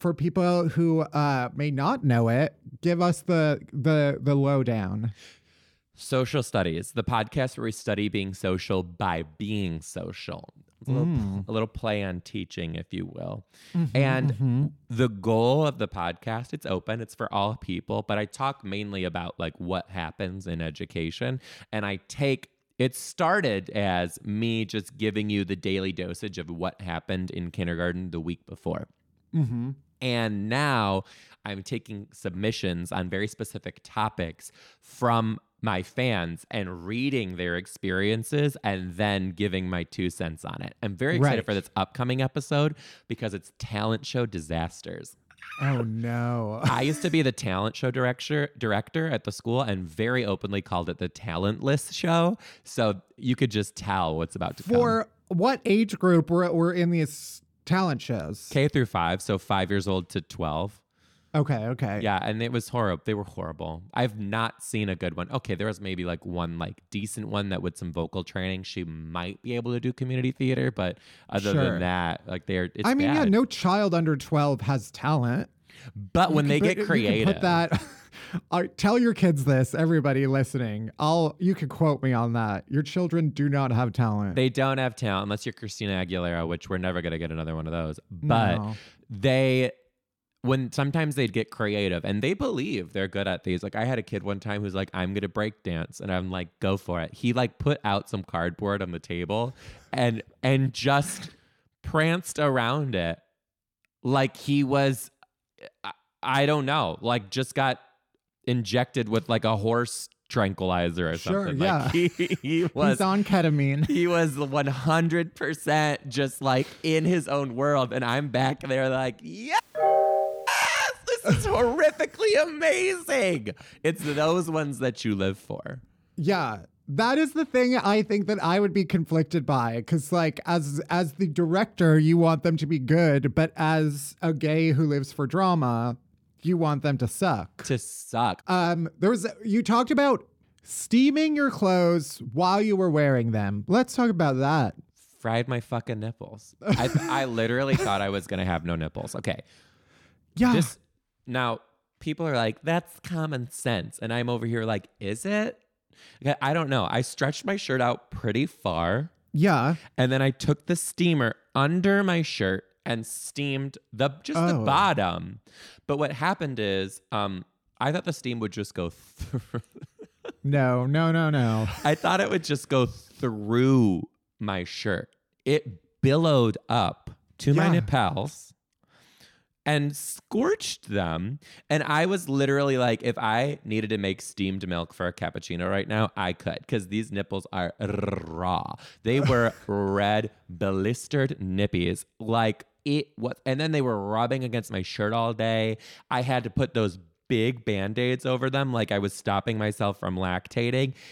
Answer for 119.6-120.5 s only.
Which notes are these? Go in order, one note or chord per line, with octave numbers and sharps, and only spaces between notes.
G4 A#4 C#5 D#5 G5